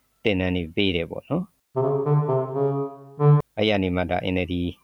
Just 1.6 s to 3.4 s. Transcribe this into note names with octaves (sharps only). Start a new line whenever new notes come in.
C3
C#3
D3
C3
C#3
D3